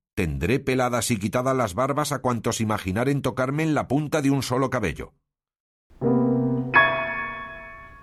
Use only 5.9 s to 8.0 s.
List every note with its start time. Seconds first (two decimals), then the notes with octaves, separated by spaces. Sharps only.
6.01 C3 A#3 B3
6.74 E5 C#6 G#6 A6 C#7 D#7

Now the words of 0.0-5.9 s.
tendré peladas y quitadas las barbas a cuantos imaginaren tocarme en la punta de un solo cabello.